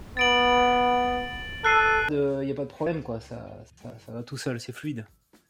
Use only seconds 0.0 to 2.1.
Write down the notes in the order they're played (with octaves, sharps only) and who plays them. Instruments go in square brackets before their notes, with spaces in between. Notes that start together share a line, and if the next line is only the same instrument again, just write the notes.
[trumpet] B3 [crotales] A6 D7 F#7
[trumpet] A4 [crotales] F#6 C7 D#7